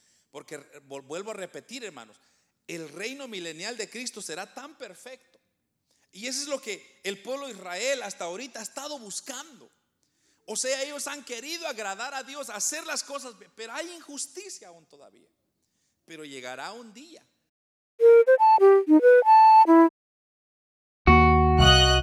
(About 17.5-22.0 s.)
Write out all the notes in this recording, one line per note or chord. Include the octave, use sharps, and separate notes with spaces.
A#4
C5
A5
G4
D#4
B4
A5
E4
D#2 A#3 F#4
C2 D#5 F5 C#6 F#6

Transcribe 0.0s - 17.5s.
porque vuelvo a repetir, hermanos, el reino milenial de Cristo será tan perfecto. Y eso es lo que el pueblo de Israel hasta ahorita ha estado buscando. O sea, ellos han querido agradar a Dios, hacer las cosas, pero hay injusticia aún todavía. Pero llegará un día